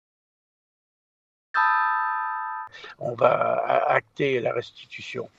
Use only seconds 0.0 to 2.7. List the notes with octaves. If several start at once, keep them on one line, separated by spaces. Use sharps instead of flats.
A5 B5 D#6 E6 G6 A6